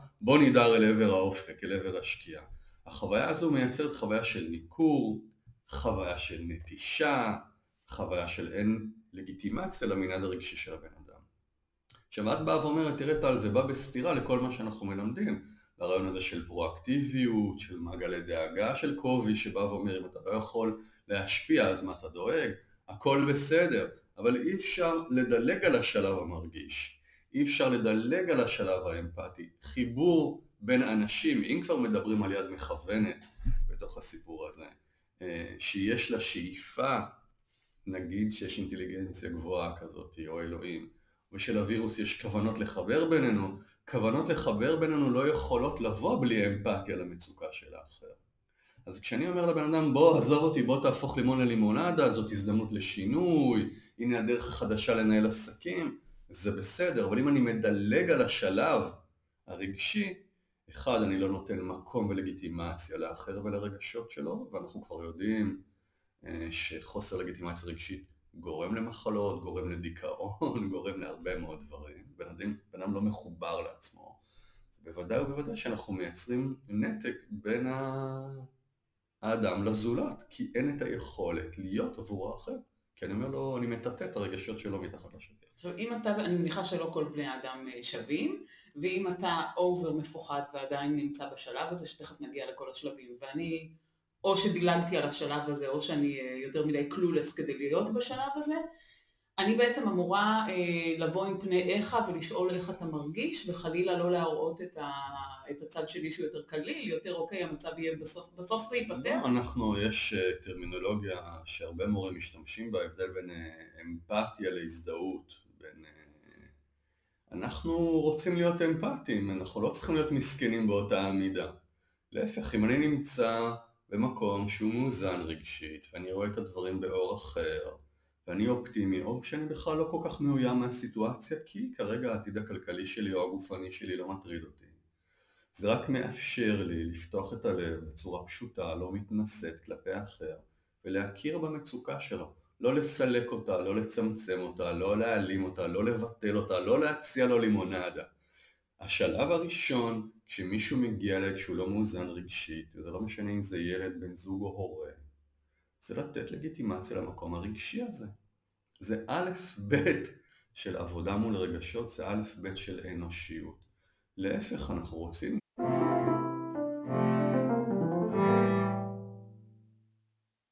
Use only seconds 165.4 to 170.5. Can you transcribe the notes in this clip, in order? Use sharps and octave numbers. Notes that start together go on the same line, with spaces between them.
C3 E3 A3 C4 F4
F4
E4
F4
E4
D4
C3 F3 A3
D4
C4
A#3
A#3
G3
E3
F3
A3
A2 E3 G3 A3
A#3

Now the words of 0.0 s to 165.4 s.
בוא נידר אל עבר האופק, אל עבר השקיעה. החוויה הזו מייצרת חוויה של ניכור, חוויה של נטישה, חוויה של אין לגיטימציה למנעד הרגשי של הבן אדם. עכשיו את באה ואומרת, תראה טל, זה בא בסתירה לכל מה שאנחנו מלמדים, לרעיון הזה של פרואקטיביות, של מעגלי דאגה של קובי, שבא ואומר, אם אתה לא יכול להשפיע, אז מה אתה דואג? הכל בסדר, אבל אי אפשר לדלג על השלב המרגיש, אי אפשר לדלג על השלב האמפתי. חיבור בין אנשים, אם כבר מדברים על יד מכוונת בתוך הסיפור הזה, אה, שיש לה שאיפה, נגיד שיש אינטליגנציה גבוהה כזאת, או אלוהים, ושלווירוס יש כוונות לחבר בינינו, כוונות לחבר בינינו לא יכולות לבוא בלי אמפתיה למצוקה של האחר. אז כשאני אומר לבן אדם בוא עזוב אותי, בוא תהפוך לימון ללימונדה, זאת הזדמנות לשינוי, הנה הדרך החדשה לנהל עסקים, זה בסדר, אבל אם אני מדלג על השלב הרגשי, אחד, אני לא נותן מקום ולגיטימציה לאחר ולרגשות שלו, ואנחנו כבר יודעים אה, שחוסר לגיטימציה רגשית גורם למחלות, גורם לדיכאון, גורם להרבה מאוד דברים. בן אדם, בן אדם לא מחובר לעצמו. בוודאי ובוודאי שאנחנו מייצרים נתק בין האדם לזולת, כי אין את היכולת להיות עבור האחר. כי אני אומר לו, אני מטאטא את הרגשות שלו מתחת לשטיח. עכשיו, אם אתה, אני מניחה שלא כל בני האדם אה, שווים, ואם אתה אובר מפוחד ועדיין נמצא בשלב הזה, שתכף נגיע לכל השלבים, ואני או שדילגתי על השלב הזה, או שאני אה, יותר מדי קלולס כדי להיות בשלב הזה, אני בעצם אמורה אה, לבוא עם פני איך ולשאול איך אתה מרגיש, וחלילה לא להראות את, ה, את הצד שלי שהוא יותר קליל, יותר אוקיי, המצב יהיה בסוף, בסוף זה ייפתר. לא, אנחנו, יש uh, טרמינולוגיה שהרבה מורים משתמשים בה, הבדל בין uh, אמפתיה להזדהות, בין... אנחנו רוצים להיות אמפתיים, אנחנו לא צריכים להיות מסכנים באותה המידה. להפך, אם אני נמצא במקום שהוא מאוזן רגשית, ואני רואה את הדברים באור אחר, ואני אופטימי, או שאני בכלל לא כל כך מאוים מהסיטואציה, כי כרגע העתיד הכלכלי שלי או הגופני שלי לא מטריד אותי. זה רק מאפשר לי לפתוח את הלב בצורה פשוטה, לא מתנשאת כלפי האחר, ולהכיר במצוקה שלו. לא לסלק אותה, לא לצמצם אותה, לא להעלים אותה, לא לבטל אותה, לא להציע לו לימונדה. השלב הראשון, כשמישהו מגיע אליי כשהוא לא מאוזן רגשית, זה לא משנה אם זה ילד, בן זוג או הורה, זה לתת לגיטימציה למקום הרגשי הזה. זה א' ב' של עבודה מול רגשות, זה א' ב' של אנושיות. להפך, אנחנו רוצים